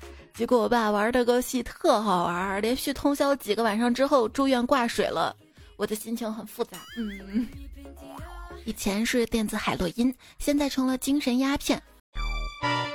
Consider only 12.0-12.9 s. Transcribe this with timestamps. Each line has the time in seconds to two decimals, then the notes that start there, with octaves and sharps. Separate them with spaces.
12.16 D#1 D6
12.63 B2 D4 A#4 D5 B5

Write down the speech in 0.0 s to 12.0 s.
结果我爸玩的个戏特好玩，连续通宵几个晚上之后住院挂水了，我的心情很复杂。嗯，以前是电子海洛因，现在成了精神鸦片，